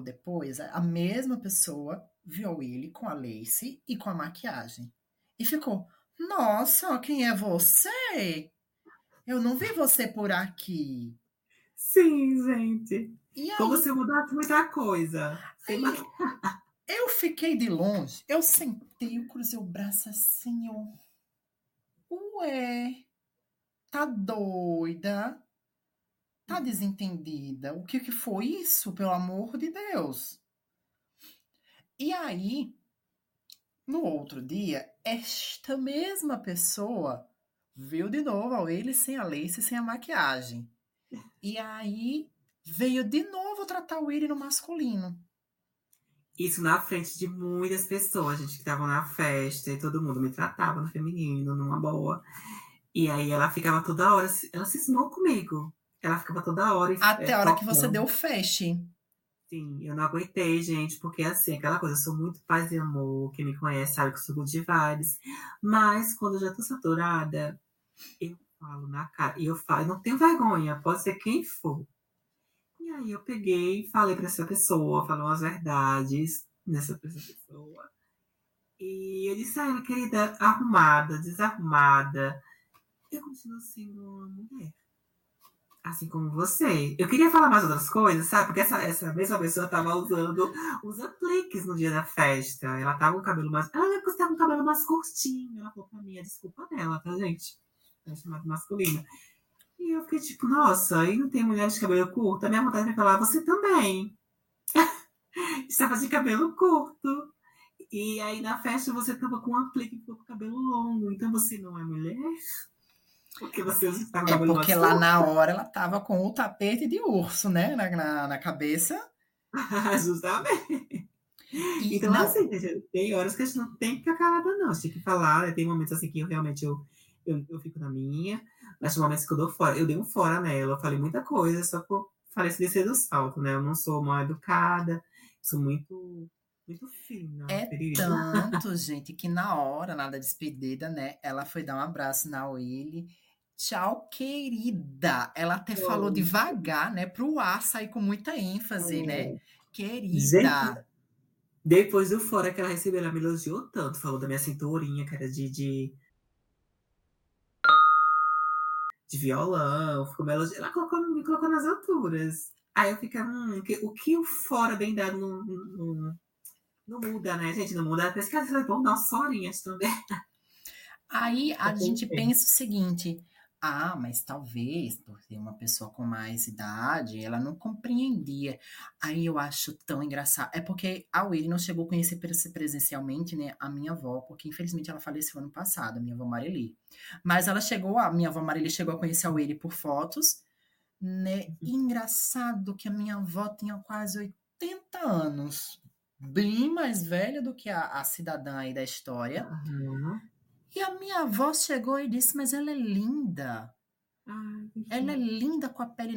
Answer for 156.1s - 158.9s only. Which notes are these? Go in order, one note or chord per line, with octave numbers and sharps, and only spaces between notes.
D#6 F6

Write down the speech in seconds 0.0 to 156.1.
depois, a mesma pessoa viu a Willy com a lace e com a maquiagem. E ficou, nossa, quem é você? Eu não vi você por aqui. Sim, gente. E Como se mudasse muita coisa. Aí, eu fiquei de longe, eu sentei, eu cruzei o braço assim, eu. Ué, tá doida? Tá desentendida? O que, que foi isso, pelo amor de Deus? E aí, no outro dia, esta mesma pessoa viu de novo ao ele sem a lace sem a maquiagem. E aí veio de novo tratar o ele no masculino. Isso na frente de muitas pessoas, gente, que estavam na festa e todo mundo me tratava no feminino, numa boa. E aí ela ficava toda hora, ela cismou comigo. Ela ficava toda hora. Até a hora que você deu o flash. Sim, eu não aguentei, gente, porque assim, aquela coisa, eu sou muito paz e amor, quem me conhece sabe que eu sou good vibes, mas quando eu já tô saturada, eu falo na cara, e eu falo, eu não tenho vergonha, pode ser quem for. E aí eu peguei, falei pra essa pessoa, falei umas verdades nessa pessoa, e eu disse a ela, querida, arrumada, desarrumada, eu continuo sendo uma mulher. Assim como você. Eu queria falar mais outras coisas, sabe? Porque essa, essa mesma pessoa tava usando os apliques no dia da festa. Ela tava com o cabelo mais. Ela ia com o cabelo mais curtinho. Ela falou pra mim, a desculpa dela, tá, gente? É chamado masculina. E eu fiquei tipo, nossa, aí não tem mulher de cabelo curto? A minha vontade é falar, você também. Estava de cabelo curto. E aí na festa você tava com um aplique com cabelo longo. Então você não é mulher? Porque você É porque lá na hora ela tava com o tapete de urso, né? Na, na, na cabeça. Justamente. E então, não... assim, tem horas que a gente não tem que ficar calada, não. A gente tem que falar, né? Tem momentos assim que eu realmente eu, eu, eu fico na minha, mas tem momentos que eu dou fora. Eu dei um fora nela, eu falei muita coisa, só por falei se descer do salto, né? Eu não sou mal educada, sou muito muito fina. É tanto, gente, que na hora, na da despedida, né? Ela foi dar um abraço na Willy Tchau, querida. Ela até oh. falou devagar, né? Pro ar sair com muita ênfase, oh. né? Querida. Gente, depois do fora que ela recebeu, ela me elogiou tanto. Falou da minha cinturinha, que era de, de,